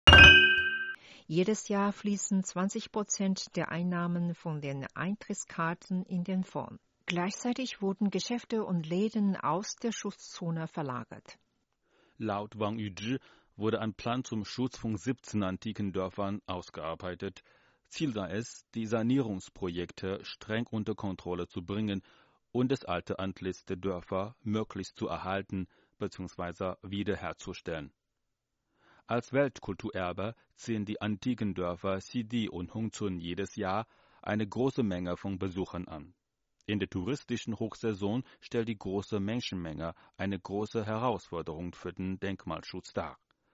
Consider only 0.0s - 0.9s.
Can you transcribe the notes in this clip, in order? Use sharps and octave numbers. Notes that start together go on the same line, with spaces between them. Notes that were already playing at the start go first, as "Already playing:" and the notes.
F7
G6
D#7
F#7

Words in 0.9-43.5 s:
Jedes Jahr fließen 20 Prozent der Einnahmen von den Eintrittskarten in den Fonds. Gleichzeitig wurden Geschäfte und Läden aus der Schutzzone verlagert. Laut Wang Yuzhi wurde ein Plan zum Schutz von 17 antiken Dörfern ausgearbeitet. Ziel sei es, die Sanierungsprojekte streng unter Kontrolle zu bringen und das alte Antlitz der Dörfer möglichst zu erhalten bzw. wiederherzustellen. Als Weltkulturerbe ziehen die antiken Dörfer Sidi und Hongzun jedes Jahr eine große Menge von Besuchern an. In der touristischen Hochsaison stellt die große Menschenmenge eine große Herausforderung für den Denkmalschutz dar.